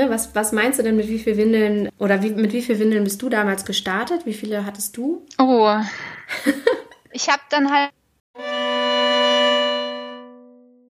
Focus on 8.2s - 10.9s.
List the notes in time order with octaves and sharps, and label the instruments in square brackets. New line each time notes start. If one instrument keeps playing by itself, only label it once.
[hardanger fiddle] B3 D5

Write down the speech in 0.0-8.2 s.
Ne? Was, was meinst du denn mit wie viel Windeln oder wie, mit wie viel Windeln bist du damals gestartet? Wie viele hattest du? Oh. ich habe dann halt